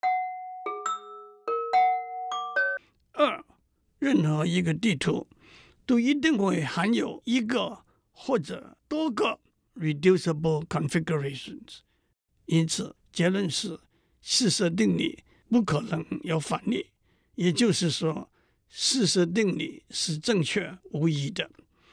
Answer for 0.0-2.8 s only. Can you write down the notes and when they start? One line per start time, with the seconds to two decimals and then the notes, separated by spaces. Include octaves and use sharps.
0.03 F#5
0.66 G#4
0.86 E6
1.48 A#4
1.73 F#5
2.32 D6
2.56 C#5